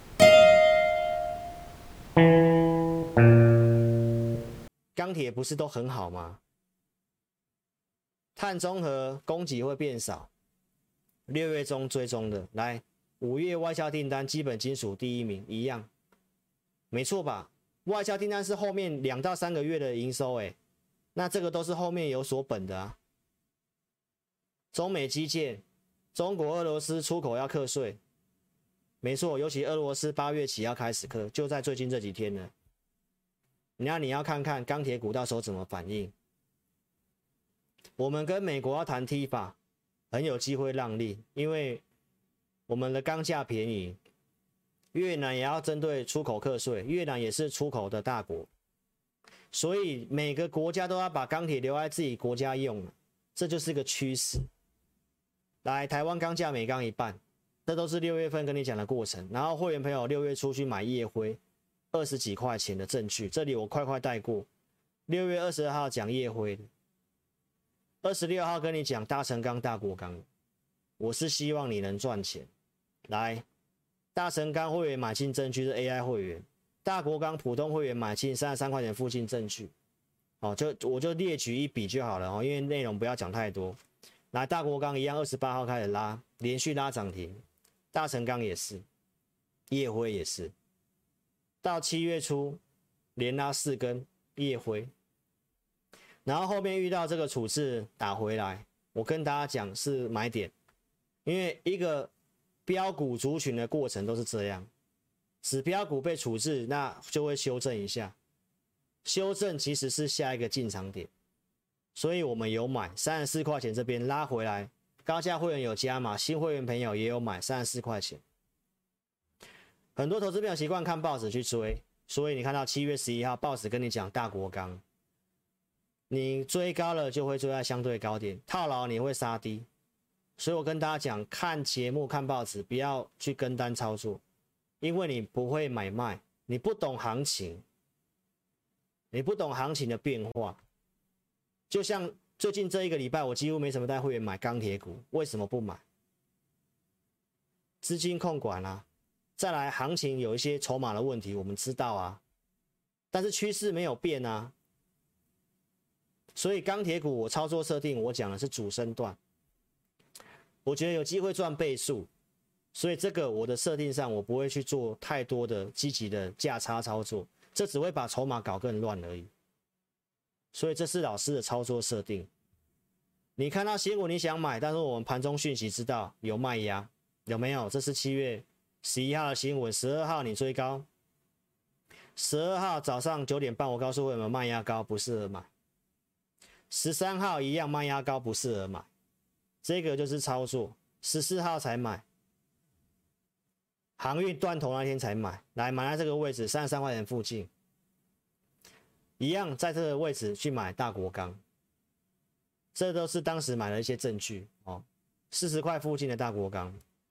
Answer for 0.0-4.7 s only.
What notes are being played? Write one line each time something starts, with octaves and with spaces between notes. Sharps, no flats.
D#5 F5
E3
A#2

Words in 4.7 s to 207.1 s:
钢铁不是都很好吗？碳中和供给会变少，六月中追踪的来，五月外销订单基本金属第一名一样，没错吧？外销订单是后面两到三个月的营收，诶，那这个都是后面有所本的啊。中美基建，中国俄罗斯出口要课税，没错，尤其俄罗斯八月起要开始课，就在最近这几天呢。你要你要看看钢铁股到时候怎么反应。我们跟美国要谈 T 法 很有机会让利，因为我们的钢价便宜。越南也要针对出口课税，越南也是出口的大国，所以每个国家都要把钢铁留在自己国家用，这就是一个趋势。来，台湾钢价每钢一半，这都是六月份跟你讲的过程。然后会员朋友六月初去买夜辉，二十几块钱的证据，这里我快快带过。六月二十二号讲烨辉的，二十六号跟你讲大成钢、大国钢，我是希望你能赚钱。来。大成钢会员买进证据是 AI 会员，大国钢普通会员买进三十三块钱附近证据，哦，就我就列举一笔就好了哦，因为内容不要讲太多。来，大国钢一样，二十八号开始拉，连续拉涨停，大成钢也是，烨辉也是，到七月初连拉四根夜辉，然后后面遇到这个处置打回来，我跟大家讲是买点，因为一个。标股族群的过程都是这样，指标股被处置，那就会修正一下，修正其实是下一个进场点，所以我们有买三十四块钱这边拉回来，高价会员有加码，新会员朋友也有买三十四块钱，很多投资朋友习惯看报纸去追，所以你看到七月十一号报纸跟你讲大国钢，你追高了就会追在相对高点，套牢你会杀低。所以我跟大家讲，看节目、看报纸，不要去跟单操作，因为你不会买卖，你不懂行情，你不懂行情的变化。就像最近这一个礼拜，我几乎没什么带会员买钢铁股，为什么不买？资金控管啊，再来行情有一些筹码的问题，我们知道啊，但是趋势没有变啊。所以钢铁股我操作设定，我讲的是主升段。我觉得有机会赚倍数，所以这个我的设定上，我不会去做太多的积极的价差操作，这只会把筹码搞更乱而已。所以这是老师的操作设定。你看到新闻你想买，但是我们盘中讯息知道有卖压，有没有？这是七月十一号的新闻，十二号你追高，十二号早上九点半我告诉会员们卖压高不适合买，十三号一样卖压高不适合买。这个就是操作，十四号才买，航运断头那天才买，来买在这个位置三十三块钱附近，一样在这个位置去买大国钢，这都是当时买了一些证据哦，四十块附近的大国钢，